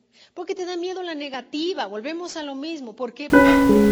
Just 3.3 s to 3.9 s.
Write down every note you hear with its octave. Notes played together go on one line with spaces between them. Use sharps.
C#4 B4
G#3